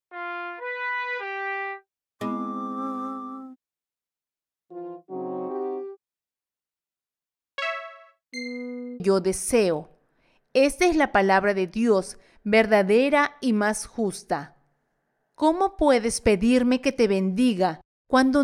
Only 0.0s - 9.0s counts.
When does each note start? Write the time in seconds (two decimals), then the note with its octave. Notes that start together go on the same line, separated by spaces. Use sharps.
0.12 F4
0.60 B4
1.20 G4
2.21 G#3 B3 C4 E4 B5 D6
4.71 E3 F3 F4
5.10 C#3 F#3 C4 D#4 F#4
5.50 G4
7.58 C#5 E5
8.34 B3 C7